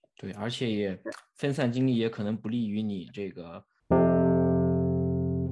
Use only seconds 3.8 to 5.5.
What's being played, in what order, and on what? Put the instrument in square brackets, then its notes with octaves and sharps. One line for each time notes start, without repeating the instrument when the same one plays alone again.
[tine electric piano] F2 C3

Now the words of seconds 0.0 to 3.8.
对，而且也分散精力，也可能不利于你这个